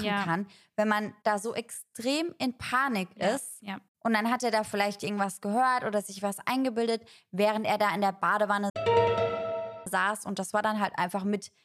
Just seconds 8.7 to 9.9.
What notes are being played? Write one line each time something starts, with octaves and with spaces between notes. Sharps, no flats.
E5
A#4
E5
E5
E5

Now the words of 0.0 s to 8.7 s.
Ja. kann, wenn man da so extrem in Panik ist. Ja. Und dann hat er da vielleicht irgendwas gehört oder sich was eingebildet, während er da in der Badewanne